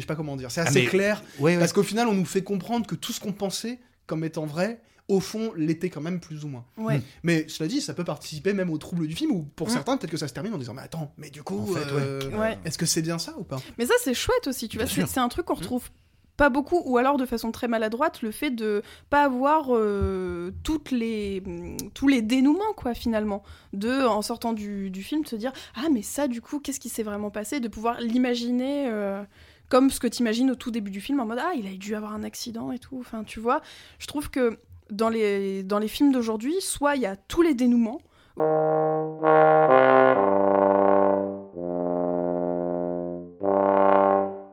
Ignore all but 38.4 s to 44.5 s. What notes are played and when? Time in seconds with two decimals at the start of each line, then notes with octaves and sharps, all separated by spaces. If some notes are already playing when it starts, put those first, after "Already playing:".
Already playing: D#3
39.21 D#3
39.68 C3
40.15 G2
41.55 F2
43.42 G2